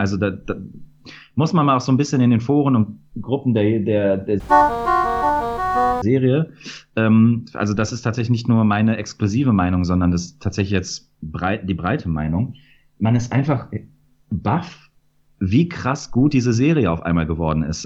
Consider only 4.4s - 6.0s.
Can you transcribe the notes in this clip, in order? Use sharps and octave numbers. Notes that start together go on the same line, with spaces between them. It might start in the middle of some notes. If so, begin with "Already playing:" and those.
D4 F#4
A#3
F4 F#4
A#3
D4
A#3
F#4
B3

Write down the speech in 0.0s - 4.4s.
Also da, da muss man mal auch so ein bisschen in den Foren und Gruppen der, der, der